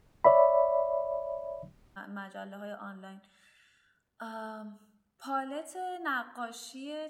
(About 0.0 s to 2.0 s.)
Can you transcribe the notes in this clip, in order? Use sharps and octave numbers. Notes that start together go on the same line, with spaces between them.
C#5 D5 E5 B5